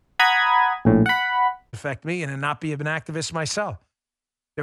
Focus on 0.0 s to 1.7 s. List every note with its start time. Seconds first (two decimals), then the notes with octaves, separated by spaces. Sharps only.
0.19 F#5 A#5 B5 D#6 G#6
0.85 A#1 A2
1.06 F#5 B5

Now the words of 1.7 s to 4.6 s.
affect me and not be an activist myself. There